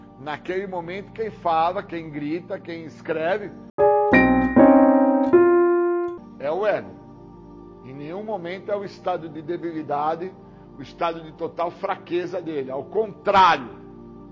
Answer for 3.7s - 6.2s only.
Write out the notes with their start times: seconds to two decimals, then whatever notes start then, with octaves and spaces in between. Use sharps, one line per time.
3.78 G#4 D5 G#5
4.12 B1 C4 A#6 D7
4.56 C4 C#4 D#4 C#5
5.33 F4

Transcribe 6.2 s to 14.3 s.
é o ego. Em nenhum momento é o estado de debilidade, o estado de total fraqueza dele. Ao contrário,